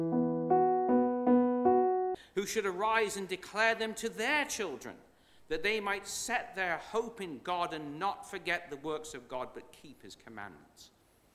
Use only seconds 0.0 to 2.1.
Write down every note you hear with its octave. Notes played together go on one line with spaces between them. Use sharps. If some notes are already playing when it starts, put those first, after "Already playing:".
Already playing: E3
B3
F#4
B3
B3
F#4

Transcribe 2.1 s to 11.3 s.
who should arise and declare them to their children, that they might set their hope in God and not forget the works of God, but keep his commandments.